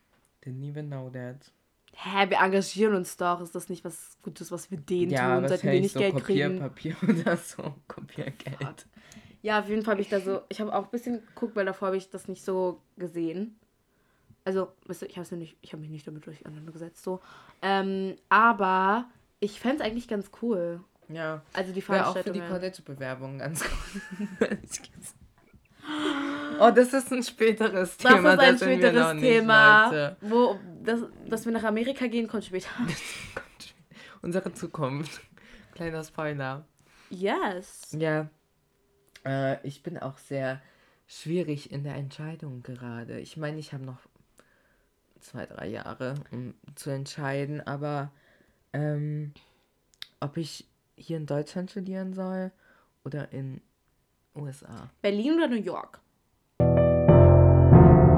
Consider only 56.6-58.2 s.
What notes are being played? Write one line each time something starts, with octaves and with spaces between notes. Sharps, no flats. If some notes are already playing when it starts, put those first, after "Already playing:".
Already playing: E2 B2 D5
D5
F1 F2 C3 D5
E1 D2 C3 F3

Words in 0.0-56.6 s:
Didn't even know that. Hä, wir engagieren uns doch. Ist das nicht was Gutes, was wir denen ja, tun, seit wir nicht so Geld Papier, kriegen? Papier oder so. Kopiergeld. Ja, auf jeden Fall habe ich da so, ich habe auch ein bisschen geguckt, weil davor habe ich das nicht so gesehen. Also, weißt du, ich habe nicht, ich habe mich nicht damit auseinandergesetzt so. Ähm, aber ich fände es eigentlich ganz cool. Ja. Also die Wäre auch für die Veranstaltung. College-Bewerbung ganz gut. Oh, das ist ein späteres Das Thema. ist ein späteres Thema. Wo, das, dass wir nach Amerika gehen, kommt später. Unsere Zukunft. Kleiner Spoiler. Yes. Ja. Äh, ich bin auch sehr schwierig in der Entscheidung gerade. Ich meine, ich habe noch zwei, drei Jahre, um zu entscheiden, aber ähm, ob ich hier in Deutschland studieren soll oder in USA. Berlin oder New York?